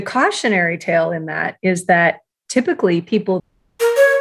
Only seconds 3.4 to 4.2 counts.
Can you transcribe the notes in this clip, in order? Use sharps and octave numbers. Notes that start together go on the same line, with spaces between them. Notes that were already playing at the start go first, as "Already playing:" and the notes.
A#4
C#5